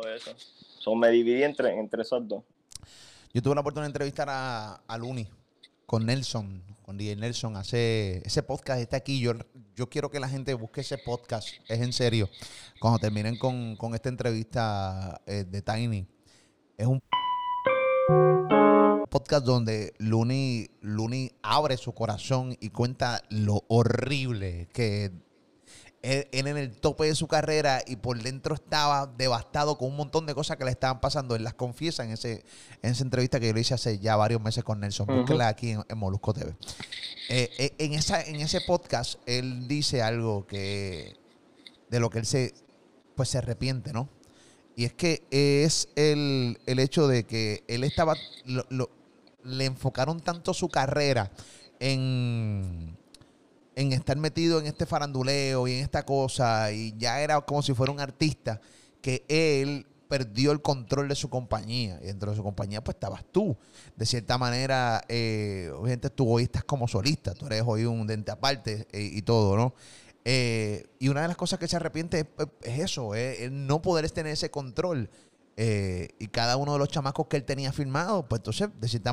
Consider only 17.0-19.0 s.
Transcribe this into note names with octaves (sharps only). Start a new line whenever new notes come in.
B5
C5 D6
D#3 F#4
G#3 D4 A4 C#5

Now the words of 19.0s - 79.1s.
podcast donde Luni, Luni abre su corazón y cuenta lo horrible que él, él en el tope de su carrera y por dentro estaba devastado con un montón de cosas que le estaban pasando. Él las confiesa en, ese, en esa entrevista que yo le hice hace ya varios meses con Nelson. Ujú. Búsquela aquí en, en Molusco TV. Eh, eh, en, esa, en ese podcast, él dice algo que de lo que él se, pues se arrepiente, ¿no? Y es que es el, el hecho de que él estaba, lo- lo- le enfocaron tanto su carrera en, en estar metido en este faranduleo y en esta cosa, y ya era como si fuera un artista, que él perdió el control de su compañía. Y dentro de su compañía, pues estabas tú. De cierta manera, eh, obviamente tú hoy estás como solista, tú eres hoy un dente aparte eh, y todo, ¿no? Eh, y una de las cosas que se arrepiente es, es eso, es el no poder tener ese control. Eh, y cada uno de los chamacos que él tenía firmado, pues entonces, de cierta